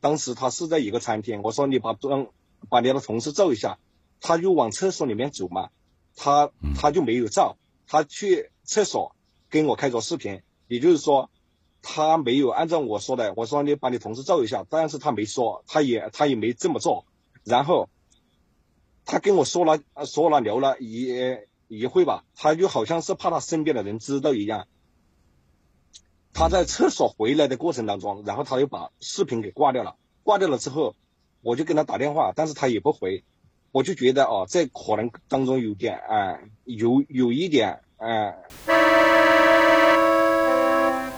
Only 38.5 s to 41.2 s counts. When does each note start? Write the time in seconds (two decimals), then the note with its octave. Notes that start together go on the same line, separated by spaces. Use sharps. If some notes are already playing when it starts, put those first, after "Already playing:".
38.68 D#4 E4 C#5 D5 E5
40.46 C4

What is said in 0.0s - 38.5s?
当时他是在一个餐厅，我说你把装把你的同事照一下，他就往厕所里面走嘛，他他就没有照，他去厕所跟我开着视频，也就是说。他没有按照我说的，我说你把你同事照一下，但是他没说，他也他也没这么做。然后他跟我说了说了聊了一一会吧，他就好像是怕他身边的人知道一样。他在厕所回来的过程当中，然后他又把视频给挂掉了。挂掉了之后，我就跟他打电话，但是他也不回。我就觉得哦，这可能当中有点啊，有有一点啊，